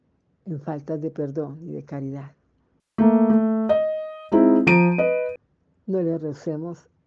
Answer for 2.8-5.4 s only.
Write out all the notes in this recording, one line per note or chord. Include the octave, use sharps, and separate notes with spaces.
A3 A#3
A3
D#5
G#3 C4 D#4 E4
F3 A#5 D7 D#7
B4 D#5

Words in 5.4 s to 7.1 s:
No le recemos